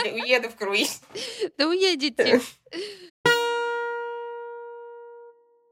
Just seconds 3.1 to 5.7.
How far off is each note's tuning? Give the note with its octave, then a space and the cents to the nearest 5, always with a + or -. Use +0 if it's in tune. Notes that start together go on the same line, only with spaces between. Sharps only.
A#4 +25